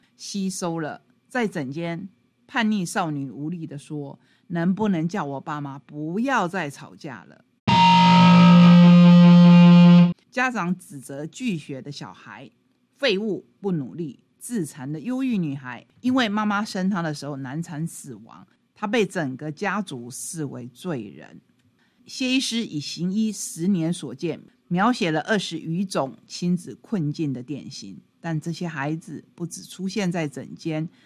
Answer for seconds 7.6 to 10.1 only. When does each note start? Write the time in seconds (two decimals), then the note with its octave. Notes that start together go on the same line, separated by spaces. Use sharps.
7.68 F3 A#5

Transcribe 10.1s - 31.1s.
家长指责拒绝的小孩废物、不努力、自残的忧郁女孩，因为妈妈生她的时候难产死亡，她被整个家族视为罪人。谢医师以行医十年所见，描写了二十余种亲子困境的典型，但这些孩子不只出现在诊间，